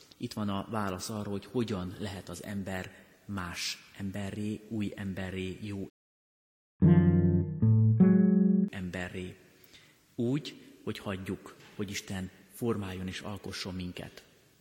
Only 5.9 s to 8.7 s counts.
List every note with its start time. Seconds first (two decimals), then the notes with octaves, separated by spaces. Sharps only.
6.82 F#2 D#3 F3
7.62 A2
8.00 F#3 G#3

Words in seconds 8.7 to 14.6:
emberré. Úgy, hogy hagyjuk, hogy Isten formáljon és alkosson minket.